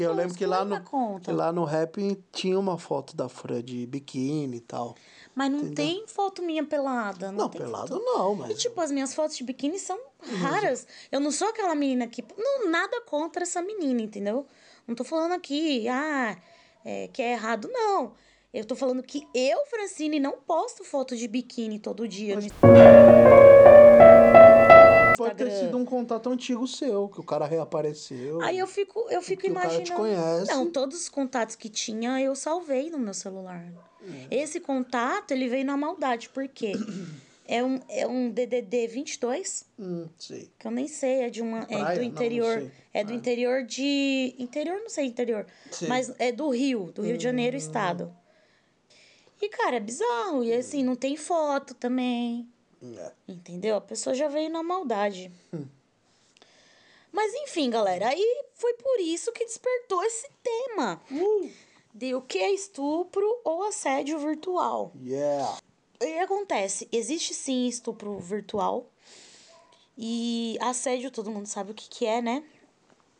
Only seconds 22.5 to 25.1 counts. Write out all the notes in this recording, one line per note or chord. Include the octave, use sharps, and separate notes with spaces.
A#2 C#5
D#5
D5
D#5
C5
C#5
D5
E5
E5
E5